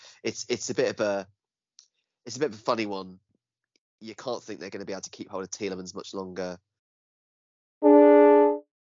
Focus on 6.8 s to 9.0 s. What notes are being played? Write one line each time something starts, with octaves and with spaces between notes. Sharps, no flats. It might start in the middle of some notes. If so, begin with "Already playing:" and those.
D4 G#4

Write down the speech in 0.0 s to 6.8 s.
it's it's a bit of a it's a bit of a funny one. You can't think they're going to be able to keep hold of Tielemans much longer.